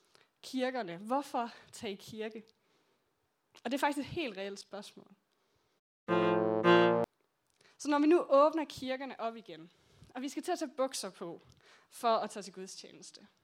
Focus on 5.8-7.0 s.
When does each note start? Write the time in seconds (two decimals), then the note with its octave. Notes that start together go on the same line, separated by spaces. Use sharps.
6.09 A2 F3
6.64 A#2 F3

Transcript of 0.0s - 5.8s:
Kirkerne, hvorfor tage i kirke? Og det er faktisk et helt reelt spørgsmål.